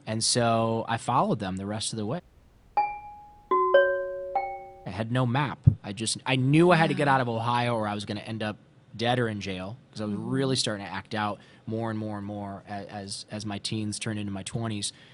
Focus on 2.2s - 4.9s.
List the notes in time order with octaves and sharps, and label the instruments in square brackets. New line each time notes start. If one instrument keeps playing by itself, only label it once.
[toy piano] G#5
F#4
C#5
G5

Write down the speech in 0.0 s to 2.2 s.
And so I followed them the rest of the way.